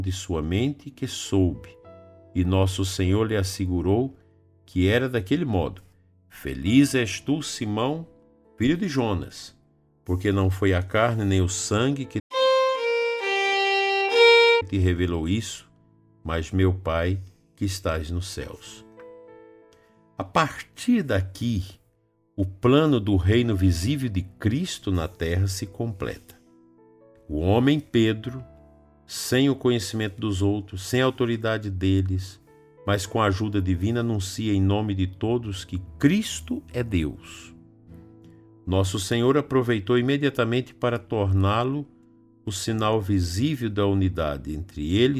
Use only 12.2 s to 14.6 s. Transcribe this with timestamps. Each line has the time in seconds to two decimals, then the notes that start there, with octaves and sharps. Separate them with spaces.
12.32 C5
12.77 A#4
13.21 G4
14.10 A#4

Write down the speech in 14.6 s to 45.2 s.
te revelou isso, mas meu Pai que estás nos céus. A partir daqui, o plano do reino visível de Cristo na terra se completa. O homem Pedro, sem o conhecimento dos outros, sem a autoridade deles, mas com a ajuda divina, anuncia em nome de todos que Cristo é Deus. Nosso Senhor aproveitou imediatamente para torná-lo o sinal visível da unidade entre ele